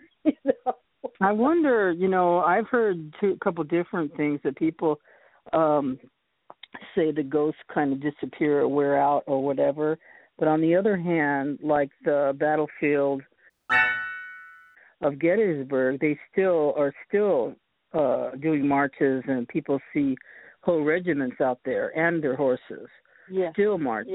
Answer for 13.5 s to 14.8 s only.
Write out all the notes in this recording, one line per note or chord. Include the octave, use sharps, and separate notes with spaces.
E6 F#6 A6 A#6 C#7 E7